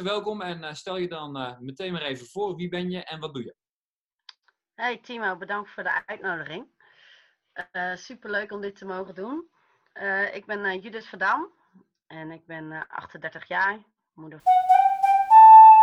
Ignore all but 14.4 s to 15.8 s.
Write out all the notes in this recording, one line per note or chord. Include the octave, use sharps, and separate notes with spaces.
F#5
F#5
G5
G5
A5